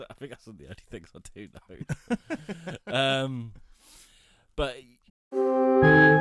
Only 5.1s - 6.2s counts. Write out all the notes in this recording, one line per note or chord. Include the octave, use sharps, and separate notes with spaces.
C4 G4
D#3 A4 G#5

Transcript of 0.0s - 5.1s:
I, I think that's one of the only things I do know. um, but